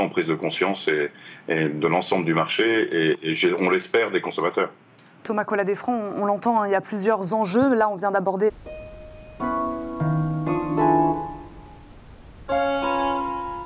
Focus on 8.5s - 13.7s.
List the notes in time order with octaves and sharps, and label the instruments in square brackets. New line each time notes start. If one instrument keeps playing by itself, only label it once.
[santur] D#5
[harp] B3 B4 [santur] C#4 E4
[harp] D#3 [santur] F5
[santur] F3 C#6 D#6 [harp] D4
[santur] G#3 E4 E6 [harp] A4 B4 G#5
[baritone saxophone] C#4 [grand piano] C#5 F5
[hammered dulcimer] F4 B4 A#5 [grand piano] G#5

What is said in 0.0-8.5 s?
en prise de conscience et de l'ensemble du marché, et, et on l'espère des consommateurs. Thomas Collat-Desfrancs, on, l'entend, hein, il y a plusieurs enjeux. Là, on vient d'aborder